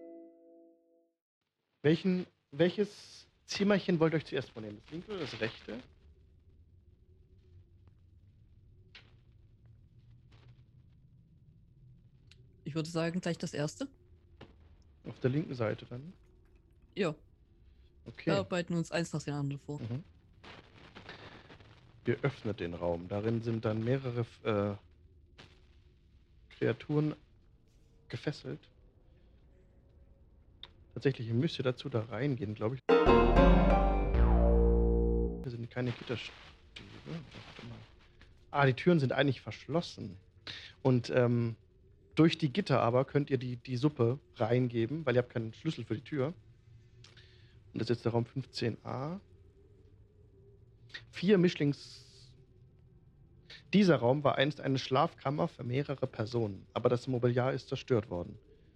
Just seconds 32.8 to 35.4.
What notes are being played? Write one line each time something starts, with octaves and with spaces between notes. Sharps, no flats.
D#4 A4 A#4
E1 A#3 F4 F#4
G1 F3 G3 C#4
G5
A#1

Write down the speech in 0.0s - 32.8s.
Welchen, welches Zimmerchen wollt ihr euch zuerst vornehmen? Das linke oder das rechte? Ich würde sagen, gleich das erste. Auf der linken Seite dann. Ja, Okay. wir arbeiten uns eins nach dem anderen vor. Mhm. Ihr öffnet den Raum. Darin sind dann mehrere äh, Kreaturen gefesselt. Tatsächlich, ihr müsst ihr dazu da reingehen, glaube ich.